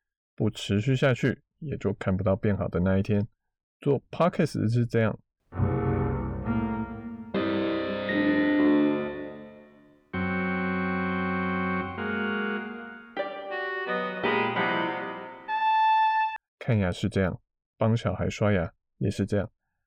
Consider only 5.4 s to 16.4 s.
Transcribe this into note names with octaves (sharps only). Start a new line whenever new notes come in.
F#1 C2
A2 A#3
C2 G3 C5 D#5
F1 D4 A#6
D2
F#2 F#3 C4 G5 C#6
G#3 A#3 F#4 F5
G4 D5
F#4
F#3 B3 D#5
A#2 G#3 G4 A#4 B5 D#6
C3 F3 G3 E4 D#5 F#5 B5
A5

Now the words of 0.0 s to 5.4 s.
不持续下去，也就看不到变好的那一天。做 Podcast 是这样，